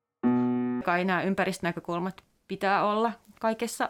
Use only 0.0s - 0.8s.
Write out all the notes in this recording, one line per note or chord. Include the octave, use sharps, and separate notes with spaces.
B2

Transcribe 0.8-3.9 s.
kai nämä ympäristönäkökulmat pitää olla kaikessa